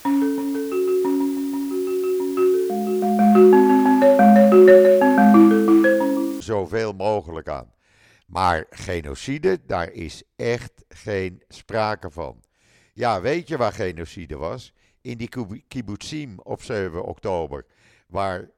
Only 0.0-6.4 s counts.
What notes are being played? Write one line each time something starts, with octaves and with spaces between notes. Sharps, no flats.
C#4
A4
C#4
A4
F#4
F#4
C#4
C#4
C#4
C#4
F#4
F#4
F#4
C#4
F#4
A4
G#3
F#4
G#3
G#3
F#4
C4
C4
C4
C#5
G#3
C#5
F#4
C#5
C#5
C4
G#3
E4
A4
E4
C5
C#4
E4